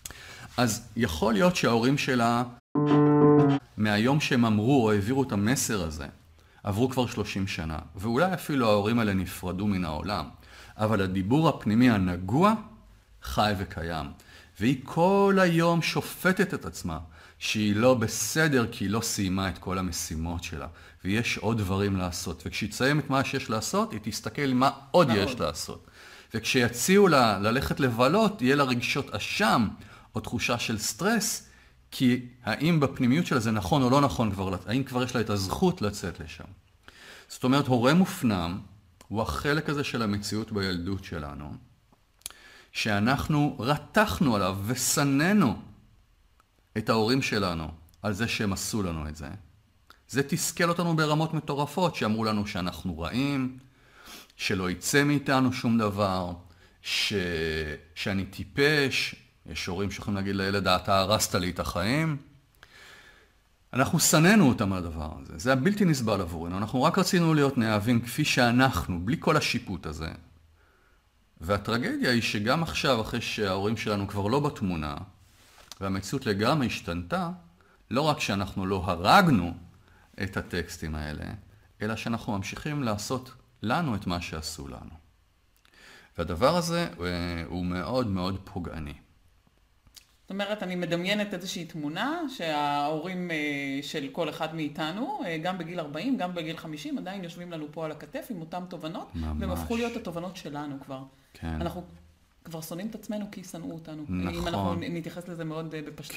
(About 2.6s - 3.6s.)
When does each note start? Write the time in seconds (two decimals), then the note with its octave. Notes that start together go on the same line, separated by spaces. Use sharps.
2.75 D3
2.91 D3
3.06 A4
3.21 D3
3.38 C#3